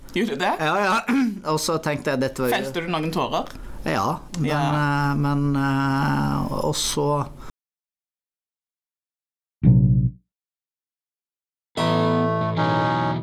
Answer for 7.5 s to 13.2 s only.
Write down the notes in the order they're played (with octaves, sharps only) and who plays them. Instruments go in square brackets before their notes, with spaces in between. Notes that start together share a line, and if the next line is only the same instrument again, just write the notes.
[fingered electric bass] A#1 C3 F#3
[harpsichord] A1 E5 D#6 [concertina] A3 [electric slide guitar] B3 B4 A#5
[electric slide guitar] A2
[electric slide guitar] B2 E3 F#3 [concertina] C#4 D#4